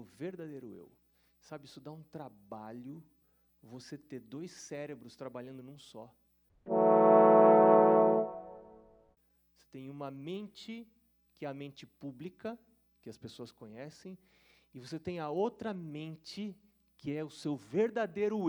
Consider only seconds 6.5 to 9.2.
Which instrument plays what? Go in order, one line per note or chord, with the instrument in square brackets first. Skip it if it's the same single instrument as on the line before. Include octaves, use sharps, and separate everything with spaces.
[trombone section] E3 F#3 A3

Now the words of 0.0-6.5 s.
verdadeiro eu. Sabe, isso dá um trabalho você ter dois cérebros trabalhando num só.